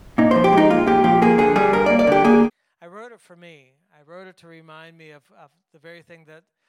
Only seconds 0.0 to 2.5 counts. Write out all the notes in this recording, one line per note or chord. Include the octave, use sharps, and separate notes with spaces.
A#2 D#4
F3 C5
G4
G#3 D#4
A#2 F4
A#2 G4
F3 G4
A#3 G#4
D3 G#4
G3 G#4
G2 A#4
D5
A#3
D5
D3 G4
A#3 G#4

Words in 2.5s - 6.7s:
I wrote it for me. I wrote it to remind me of, of the very thing that